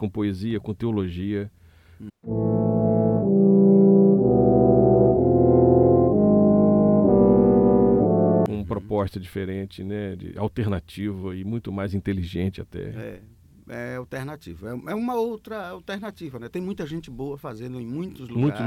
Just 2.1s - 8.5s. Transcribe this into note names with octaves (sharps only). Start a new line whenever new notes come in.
A#1 A2 E3 A3
C#3 E3 G3
C#2 B2 G3 B3 E4
E2 B2 G#3 C4 F4
G#1 F#2 D#3 G#3
C2 A#2 G3 B3 D4
G#2 F3 A3 D4 F#4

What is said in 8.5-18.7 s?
com proposta diferente, né, de alternativa e muito mais inteligente até. É, é alternativo. É, é, uma outra alternativa, né? Tem muita gente boa fazendo em muitos lugares. Muitos